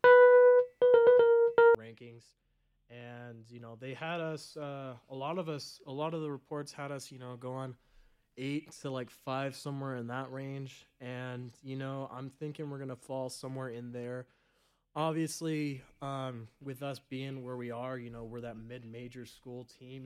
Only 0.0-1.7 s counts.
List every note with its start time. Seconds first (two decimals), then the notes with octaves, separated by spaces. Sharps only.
0.04 B4
0.82 B4
0.94 A#4
1.07 B4
1.19 A#4
1.58 A#4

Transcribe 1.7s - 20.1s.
rankings, and you know they had us uh, a lot of us a lot of the reports had us you know go on eight to like five somewhere in that range and you know i'm thinking we're gonna fall somewhere in there obviously um, with us being where we are you know we're that mid-major school team